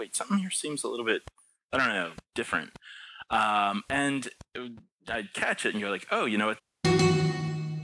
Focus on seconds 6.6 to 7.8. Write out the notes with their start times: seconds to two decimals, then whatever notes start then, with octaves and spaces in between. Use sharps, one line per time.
6.84 E3 F#4
6.99 D#3 F#4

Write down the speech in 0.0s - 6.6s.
wait, something here seems a little bit, I don't know, different. Um, and I'd catch it, and you're like, oh, you know what?